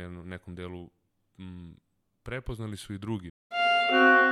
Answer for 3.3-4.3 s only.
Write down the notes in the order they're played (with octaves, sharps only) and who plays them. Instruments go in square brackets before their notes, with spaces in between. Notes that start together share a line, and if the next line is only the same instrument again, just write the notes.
[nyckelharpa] F5
[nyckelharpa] C4 [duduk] F#4